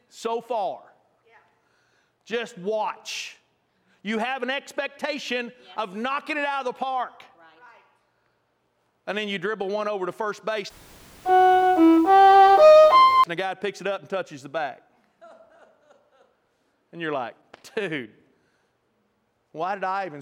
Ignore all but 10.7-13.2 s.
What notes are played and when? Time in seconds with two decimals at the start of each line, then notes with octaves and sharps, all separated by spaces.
11.27 F#4
11.77 E4
12.07 G4
12.60 D#5
12.93 C6